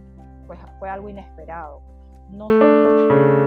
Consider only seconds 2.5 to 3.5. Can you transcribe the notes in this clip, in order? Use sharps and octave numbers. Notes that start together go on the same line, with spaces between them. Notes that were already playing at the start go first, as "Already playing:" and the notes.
Already playing: A3
D4
A3
C#3